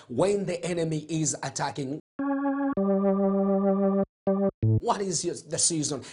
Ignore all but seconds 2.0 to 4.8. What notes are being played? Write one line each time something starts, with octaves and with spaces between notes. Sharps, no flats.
C#4
G3
G3
A2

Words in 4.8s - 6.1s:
What is the season?